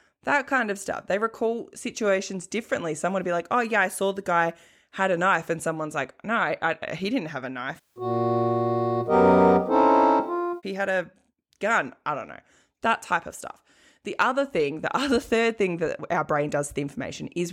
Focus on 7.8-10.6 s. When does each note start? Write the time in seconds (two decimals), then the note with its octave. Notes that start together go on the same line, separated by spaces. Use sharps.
7.98 A#2 F#4
9.08 F#2 F#3 B3 G4 A#4 D#5
9.68 C4 C#4 D#4 E4 A4 C5
10.26 F4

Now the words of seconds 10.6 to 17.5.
He had a gun. I don't know. That type of stuff. The other thing the other third thing that our brain does with the information is